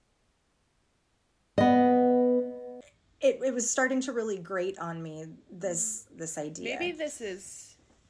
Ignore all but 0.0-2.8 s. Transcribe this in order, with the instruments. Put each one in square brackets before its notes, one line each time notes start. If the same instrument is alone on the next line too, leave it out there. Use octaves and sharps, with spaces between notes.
[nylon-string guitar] B3 D#5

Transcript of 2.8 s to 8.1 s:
it it was starting to really grate on me this this idea. Maybe this is